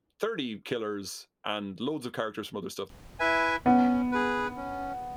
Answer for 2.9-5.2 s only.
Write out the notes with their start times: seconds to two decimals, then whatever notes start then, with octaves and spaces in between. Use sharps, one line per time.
3.19 E4 B4 E5 G#5
3.65 B3 C#4
4.12 G#4 B4
4.56 C#4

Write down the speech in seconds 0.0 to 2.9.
30 killers and loads of characters from other stuff.